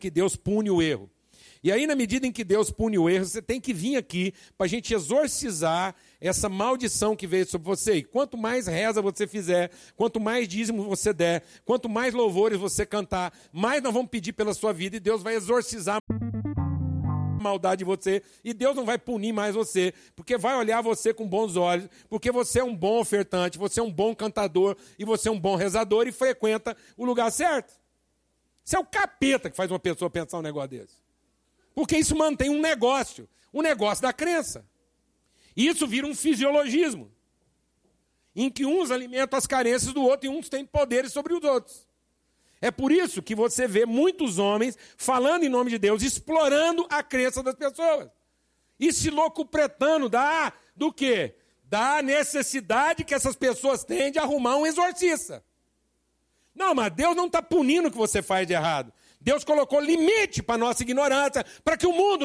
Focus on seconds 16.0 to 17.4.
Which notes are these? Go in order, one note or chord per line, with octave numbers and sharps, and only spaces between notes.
G#2 A3
A#3
A3
D4
F2 D3 C#4
C4
G2 D3 B3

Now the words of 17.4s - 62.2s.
maldade de você. E Deus não vai punir mais você, porque vai olhar você com bons olhos, porque você é um bom ofertante, você é um bom cantador e você é um bom rezador e frequenta o lugar certo. Isso é o capeta que faz uma pessoa pensar um negócio desse. Porque isso mantém um negócio, o um negócio da crença. E isso vira um fisiologismo, em que uns alimentam as carências do outro e uns têm poderes sobre os outros. É por isso que você vê muitos homens falando em nome de Deus, explorando a crença das pessoas. E se locupretando da, do quê? Da necessidade que essas pessoas têm de arrumar um exorcista. Não, mas Deus não está punindo o que você faz de errado. Deus colocou limite para a nossa ignorância, para que o mundo